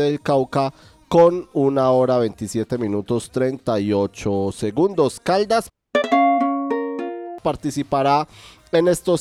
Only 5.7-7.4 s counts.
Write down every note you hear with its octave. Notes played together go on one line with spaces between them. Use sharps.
D5
E5
C#4 F5
C#4
A#4
F4